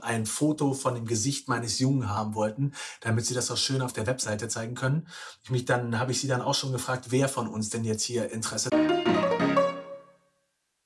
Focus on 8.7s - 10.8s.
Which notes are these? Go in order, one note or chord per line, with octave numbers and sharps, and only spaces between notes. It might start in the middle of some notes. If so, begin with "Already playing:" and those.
D#2 D#3 D#4
F4
A#1 G#2 F3 F4
D#5
C#5
A#4
C#2 C#3 F3 D#5
C#5